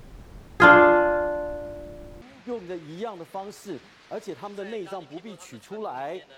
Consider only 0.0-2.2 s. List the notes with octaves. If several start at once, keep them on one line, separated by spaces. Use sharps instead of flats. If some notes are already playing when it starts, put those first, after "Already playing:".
D4 F4 G#4